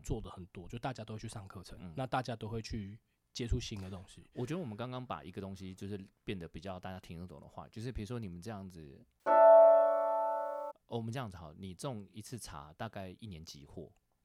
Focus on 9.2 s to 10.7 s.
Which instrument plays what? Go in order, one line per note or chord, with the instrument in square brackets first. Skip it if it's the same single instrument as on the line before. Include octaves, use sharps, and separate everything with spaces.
[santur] D4 C#5 E5 A5